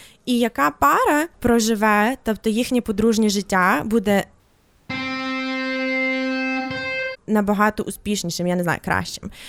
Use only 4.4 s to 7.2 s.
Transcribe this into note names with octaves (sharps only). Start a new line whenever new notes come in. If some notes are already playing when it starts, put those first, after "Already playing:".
C4
C5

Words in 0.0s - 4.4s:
і яка пара проживе, тобто їхнє подружнє життя буде.